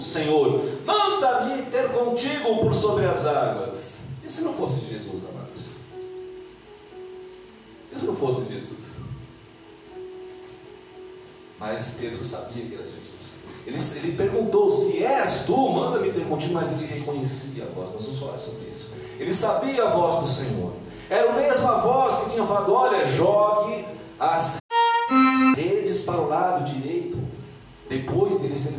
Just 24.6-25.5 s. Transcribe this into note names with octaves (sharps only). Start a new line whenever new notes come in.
A#4
C4 E6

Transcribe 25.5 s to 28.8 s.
redes para o lado direito. Depois deles terem